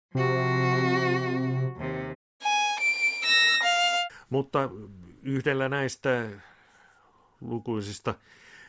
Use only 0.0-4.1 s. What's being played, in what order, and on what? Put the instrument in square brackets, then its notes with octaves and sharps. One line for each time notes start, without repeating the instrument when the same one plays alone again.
[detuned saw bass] C3 [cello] F3 F#4
[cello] D#2 C3
[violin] G#5
D7
E6 A#6
F5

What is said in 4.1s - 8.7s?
mutta yhdellä näistä lukuisista